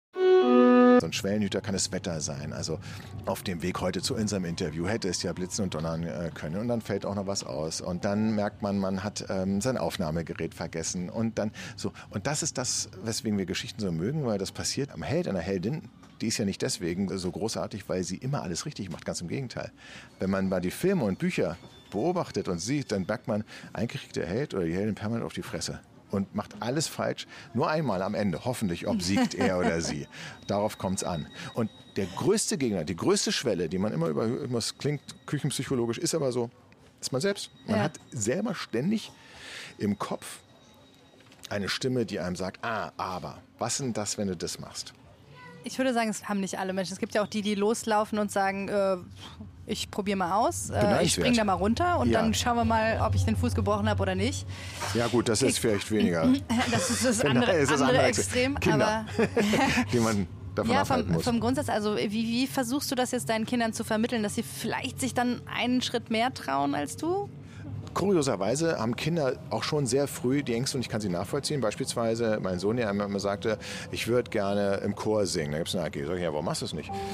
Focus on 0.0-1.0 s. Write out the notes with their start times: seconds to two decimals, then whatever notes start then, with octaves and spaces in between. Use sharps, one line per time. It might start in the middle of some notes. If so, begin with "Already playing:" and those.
0.16 F#4
0.45 B3